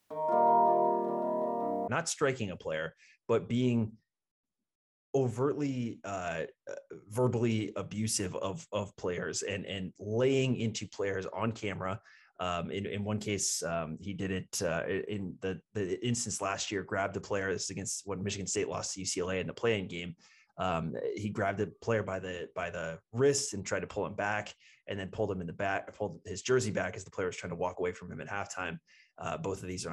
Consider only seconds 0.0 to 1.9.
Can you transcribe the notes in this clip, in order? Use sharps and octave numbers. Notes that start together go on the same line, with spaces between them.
D#3
G3 A#3 F4
D#3
G3 A#3 F4
C3
D#3 G3
C3
D#3 G3
G2